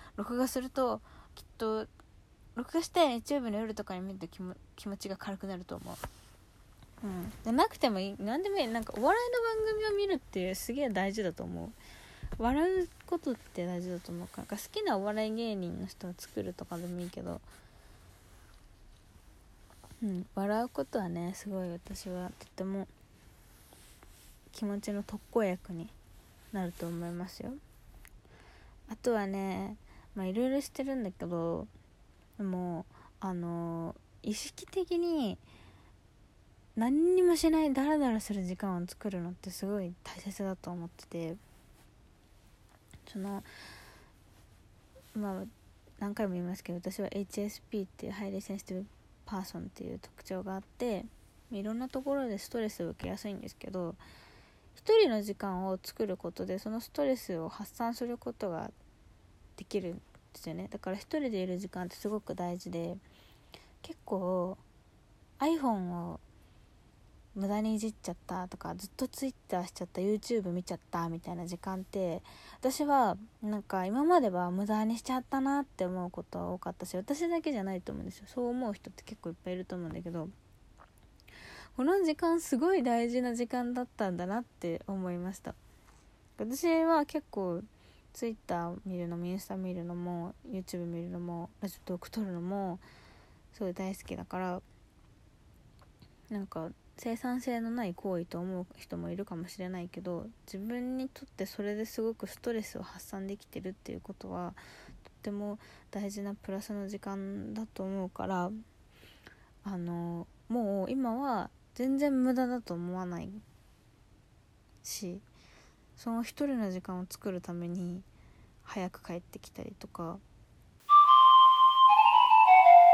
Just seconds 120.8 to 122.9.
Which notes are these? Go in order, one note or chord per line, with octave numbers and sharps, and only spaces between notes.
D6
C6
G#5
A5
A#5
B5
A5
F#5
F5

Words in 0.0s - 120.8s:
録画するときっと録画して日曜日の夜とかに見ると気持ちが軽くなると思う。うん、じゃなくてもいい何でもいい。なんかお笑いの番組を見るってすげえ大事だと思う。笑うことって大事だと思う。から好きなお笑い芸人の人を作るとかでもいいけど。うん。笑うことはねすごい私はとても気持ちの特効薬になると思いますよ。あとはねまあいろいろしてるんだけどでもあの意識的に何にもしないダラダラする時間を作るのってすごい大切だと思ってて。そのまあ 何回も言いますけど私は HSP っていう Highly Sensitive Person っていう特徴があって いろんなところでストレスを受けやすいんですけど一人の時間を作ることでそのストレスを発散することができるんですよね。だから一人でいる時間ってすごく大事で結構 iPhone を 無駄にいじっちゃったとかずっと Twitter しちゃった YouTube 見ちゃったみたいな時間って 私はなんか今までは無駄にしちゃったなって思うことは多かったし私だけじゃないと思うんですよ。そう思う人って結構いっぱいいると思うんだけどこの時間すごい大事な時間だったんだなって思いました。私は結構 Twitter 見るのもインスタ見るのも YouTube 見るのもラジオトーク撮るのも すごい大好きだからなんか生産性のない行為と思う人もいるかもしれないけど自分にとってそれですごくストレスを発散できてるっていうことはとっても大事なプラスの時間だと思うからあのもう今は全然無駄だと思わないしその一人の時間を作るために早く帰ってきたりとか